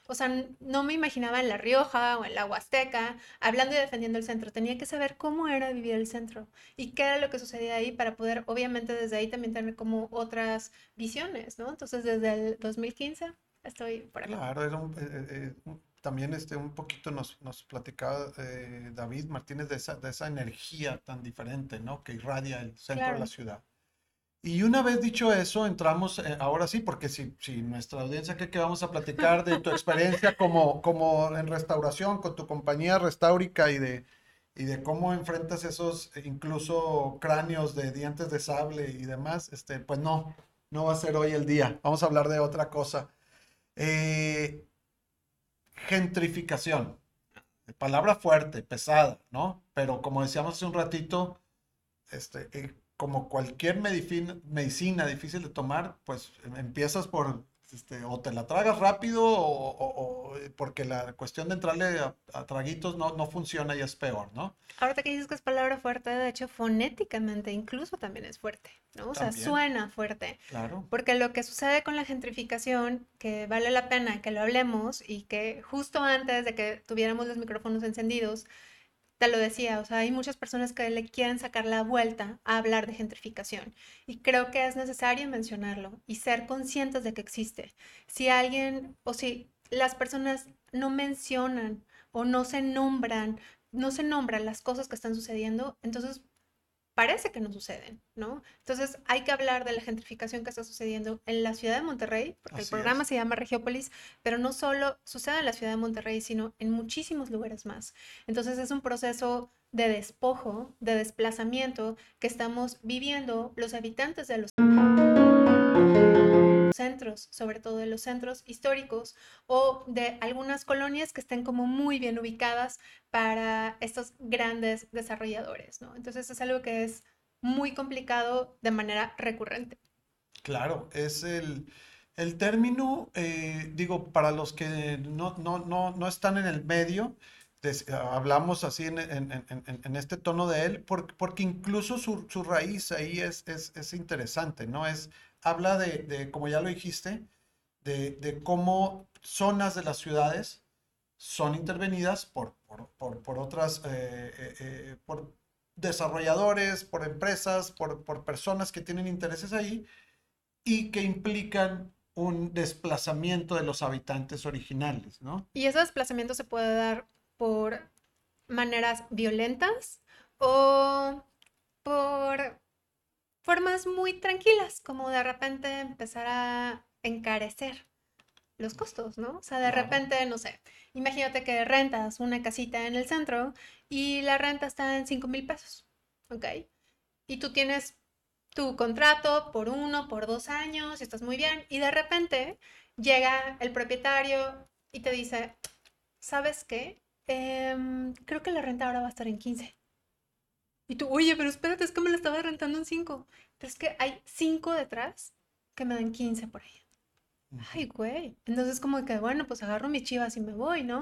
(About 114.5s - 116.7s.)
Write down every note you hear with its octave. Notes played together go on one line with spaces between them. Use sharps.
A#3
B3
D#4
C#4
B3
F3
G#3
F3
F3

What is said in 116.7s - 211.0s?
centros, sobre todo de los centros históricos o de algunas colonias que estén como muy bien ubicadas para estos grandes desarrolladores, ¿no? Entonces es algo que es muy complicado de manera recurrente. Claro, es el, término, eh, digo, para los que no, no, están en el medio, hablamos así en, este tono de él, porque, incluso su, raíz ahí es, es, interesante, ¿no? Es, habla de, como ya lo dijiste, de, cómo zonas de las ciudades son intervenidas por, por, otras, eh, eh, eh, por desarrolladores, por empresas, por, por personas que tienen intereses ahí y que implican un desplazamiento de los habitantes originales, ¿no? Y ese desplazamiento se puede dar por maneras violentas o por formas muy tranquilas, como de repente empezar a encarecer los costos, ¿no? O sea, de repente, no sé, imagínate que rentas una casita en el centro y la renta está en 5 mil pesos, ¿ok? Y tú tienes tu contrato por uno, por dos años, y estás muy bien, y de repente llega el propietario y te dice, ¿sabes qué? Em, creo que la renta ahora va a estar en 15. Y tú, oye, pero espérate, es que me la estaba rentando en 5. Pero es que hay 5 detrás que me dan 15 por ahí. Ay, güey. Entonces, como que, bueno, pues agarro mis chivas y me voy, ¿no?